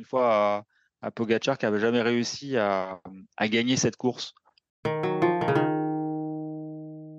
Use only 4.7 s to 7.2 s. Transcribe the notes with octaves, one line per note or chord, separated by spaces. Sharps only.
D#3
F#3
F3
D#3
C#3
D#3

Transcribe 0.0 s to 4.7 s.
fois à, à Pogacar qui avait jamais réussi à, à gagner cette course.